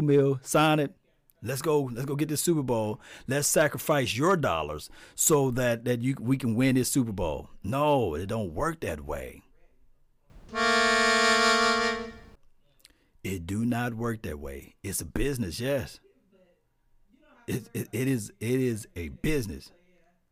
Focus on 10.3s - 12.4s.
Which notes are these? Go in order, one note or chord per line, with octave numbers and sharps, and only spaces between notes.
A3 A#3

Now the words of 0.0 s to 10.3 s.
mil, sign it. Let's go. Let's go get this Super Bowl. Let's sacrifice your dollars so that that you we can win this Super Bowl. No, it don't work that way.